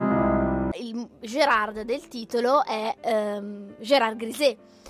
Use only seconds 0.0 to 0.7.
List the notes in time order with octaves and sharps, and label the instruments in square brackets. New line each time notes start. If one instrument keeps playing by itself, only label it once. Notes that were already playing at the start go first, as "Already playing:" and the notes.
Already playing: [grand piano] C3 F3 G3 [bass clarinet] G#3
[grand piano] C2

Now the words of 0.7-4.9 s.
il Gerard del titolo è um, Gerard Griset